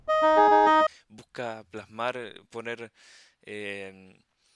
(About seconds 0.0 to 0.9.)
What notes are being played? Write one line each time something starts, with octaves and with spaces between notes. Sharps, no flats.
D#5
D#4
G#4
D#4
D#5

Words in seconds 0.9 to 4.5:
busca plasmar, poner eh,